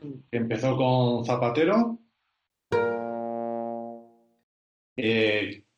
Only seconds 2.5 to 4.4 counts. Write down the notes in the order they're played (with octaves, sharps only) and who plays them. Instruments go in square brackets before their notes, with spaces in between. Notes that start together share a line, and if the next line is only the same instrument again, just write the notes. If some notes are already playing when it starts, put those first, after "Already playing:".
[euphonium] A#2 [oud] A#4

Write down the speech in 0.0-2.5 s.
que empezó con Zapatero.